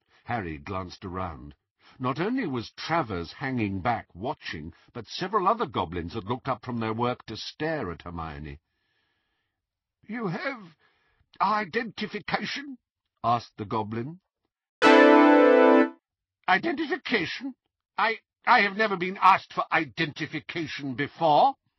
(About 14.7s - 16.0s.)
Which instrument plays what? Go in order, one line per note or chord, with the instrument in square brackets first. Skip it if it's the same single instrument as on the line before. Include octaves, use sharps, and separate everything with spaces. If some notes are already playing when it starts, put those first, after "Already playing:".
[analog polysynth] C4 D4 E4 A4 B4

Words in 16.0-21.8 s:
Identification? I, I have never been asked for identification before,